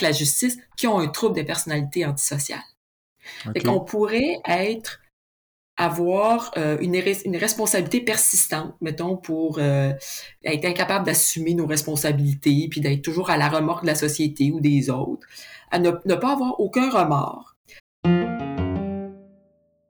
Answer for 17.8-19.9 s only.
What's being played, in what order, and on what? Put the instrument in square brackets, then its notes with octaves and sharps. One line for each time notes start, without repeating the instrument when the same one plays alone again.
[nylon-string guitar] F3
A#3
C#3
F#2
G3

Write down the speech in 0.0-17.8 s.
la justice, qui ont un trouble de personnalité antisociale. Fait OK. qu'on pourrait être avoir euh, une, une responsabilité persistante, mettons, pour euh, être incapable d'assumer nos responsabilités, puis d'être toujours à la remorque de la société ou des autres, à ne, ne pas avoir aucun remords,